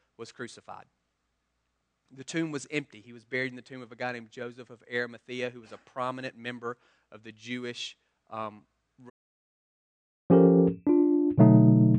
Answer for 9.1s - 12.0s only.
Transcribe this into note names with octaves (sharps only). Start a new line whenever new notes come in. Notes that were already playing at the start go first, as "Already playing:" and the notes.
F3 C#4 G4 A4 A#4
D4 F4
B2 D3 F#3 A3 D#4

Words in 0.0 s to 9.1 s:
was crucified. The tomb was empty. He was buried in the tomb of a guy named Joseph of Arimathea, who was a prominent member of the Jewish um,